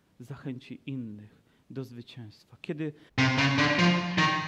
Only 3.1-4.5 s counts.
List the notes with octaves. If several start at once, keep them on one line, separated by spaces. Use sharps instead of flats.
C3
C#3
D3
F3
D#3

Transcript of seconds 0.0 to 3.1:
zachęci innych do zwycięstwa. Kiedy